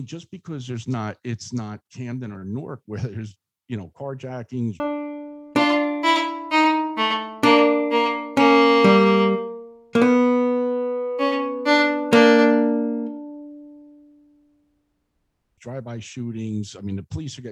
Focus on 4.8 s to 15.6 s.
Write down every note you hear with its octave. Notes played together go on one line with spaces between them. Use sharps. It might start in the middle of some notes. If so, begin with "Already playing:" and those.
Already playing: D4
D4 F4
E4
D#4
A3
A#3 D4
A#3
A#3 C#4
G3
A#3
B3
C#4
D4
A#3 D4